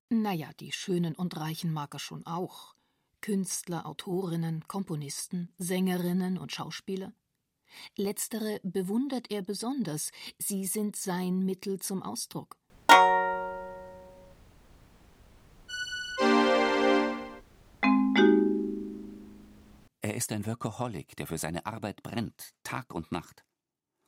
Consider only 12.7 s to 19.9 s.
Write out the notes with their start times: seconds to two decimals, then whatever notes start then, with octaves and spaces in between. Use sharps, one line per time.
12.89 F#3 A#4
15.68 F#6
16.17 A#3 D4 G4 C5 C6
17.83 G#3 C4
18.16 G#3 A#3 D#4 F#4 G4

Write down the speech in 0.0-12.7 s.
Naja, die Schönen und Reichen mag er schon auch. Künstler, Autorinnen, Komponisten, Sängerinnen und Schauspieler. Letztere bewundert er besonders, sie sind sein Mittel zum Ausdruck.